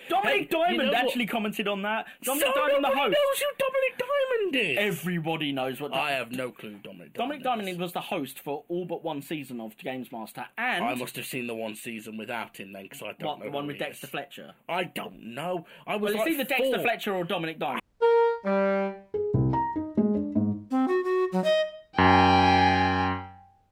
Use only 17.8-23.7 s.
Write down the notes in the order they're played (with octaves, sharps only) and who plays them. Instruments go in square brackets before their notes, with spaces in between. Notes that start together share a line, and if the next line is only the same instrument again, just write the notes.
[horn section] A#4
G3
[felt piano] G#4
C2
A#5
D#4
G#3
D4
G#2
[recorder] C4
F#4
F#4
F#3
D#5
[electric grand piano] F#2 [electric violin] G5 G#5